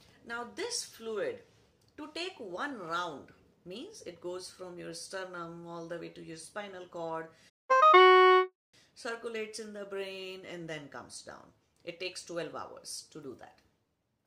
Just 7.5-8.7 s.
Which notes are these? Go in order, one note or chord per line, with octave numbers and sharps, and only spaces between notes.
C5
D#5
F#4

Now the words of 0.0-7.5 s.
Now this fluid, to take one round, means it goes from your sternum all the way to your spinal cord,